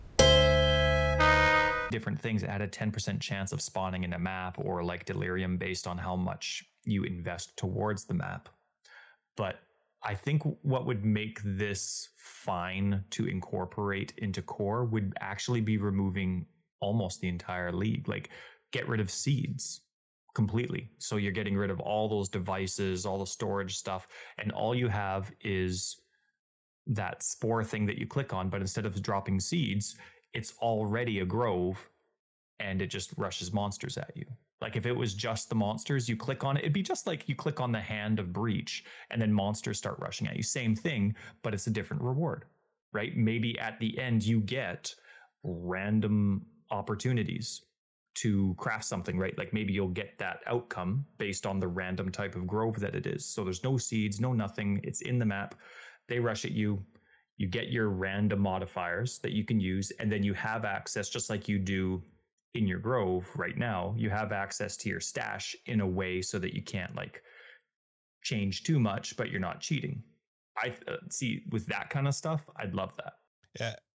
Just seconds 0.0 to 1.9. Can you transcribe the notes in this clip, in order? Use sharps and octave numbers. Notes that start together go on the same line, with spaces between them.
D2 C5 E5 G#5
D#4 B4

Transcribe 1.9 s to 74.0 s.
different things that had a 10% chance of spawning in a map or like delirium based on how much you invest towards the map. But I think what would make this fine to incorporate into core would actually be removing almost the entire league. Like get rid of seeds completely. So you're getting rid of all those devices, all the storage stuff, and all you have is that spore thing that you click on, but instead of dropping seeds, it's already a grove and it just rushes monsters at you. Like if it was just the monsters, you click on it, it'd be just like you click on the hand of breach and then monsters start rushing at you. Same thing, but it's a different reward, right? Maybe at the end you get random opportunities to craft something, right? Like maybe you'll get that outcome based on the random type of grove that it is. So there's no seeds, no nothing. It's in the map they rush at you. You get your random modifiers that you can use, and then you have access, just like you do in your grove right now. You have access to your stash in a way so that you can't like change too much, but you're not cheating. I uh, see with that kind of stuff. I'd love that. Yeah,